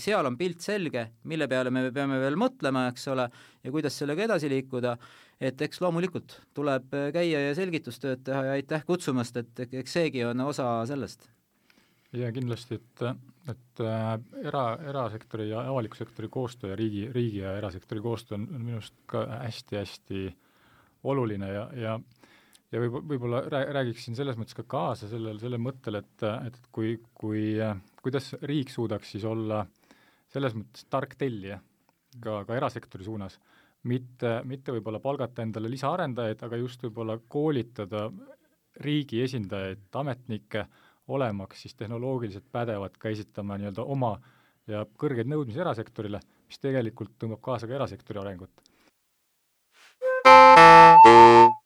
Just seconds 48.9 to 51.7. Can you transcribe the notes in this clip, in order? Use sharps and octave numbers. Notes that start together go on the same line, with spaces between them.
C5
C4 A5
E3
A#2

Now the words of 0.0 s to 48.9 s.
seal on pilt selge, mille peale me peame veel mõtlema, eks ole, ja kuidas sellega edasi liikuda, et eks loomulikult tuleb käia ja selgitustööd teha ja aitäh kutsumast, et eks seegi on osa sellest jaa, kindlasti, et, et äh, era, erasektori ja avaliku sektori koostöö ja riigi, riigi ja erasektori koostöö on, minu arust ka hästi-hästi oluline ja, ja ja võib, võib-olla räägiksin selles mõttes ka kaasa sellele, sellele mõttele, et, et kui, kui, kuidas riik suudaks siis olla selles mõttes tark tellija ka, ka erasektori suunas, mitte, mitte võib-olla palgata endale lisaarendajaid, aga just võib-olla koolitada riigi esindajaid, ametnikke äh, olemaks siis tehnoloogiliselt pädevad ka esitama nii-öelda oma ja kõrgeid nõudmisi erasektorile, mis tegelikult tõmbab kaasa ka erasektori arengut.